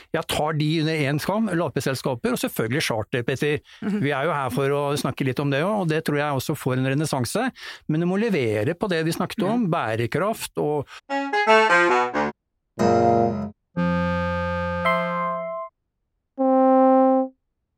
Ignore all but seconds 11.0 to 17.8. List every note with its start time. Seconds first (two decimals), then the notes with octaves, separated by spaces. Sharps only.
11.09 C#4
11.31 G#4
11.47 A3
11.69 F3
11.89 B2
12.12 D2
12.79 C#2 F#2 A#2 F5
13.77 F2 F3
14.85 E5 C6
16.40 C4